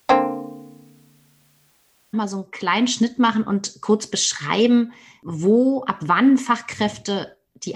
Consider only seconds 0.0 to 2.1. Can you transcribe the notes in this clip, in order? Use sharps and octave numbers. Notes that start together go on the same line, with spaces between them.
D3 A#3 C4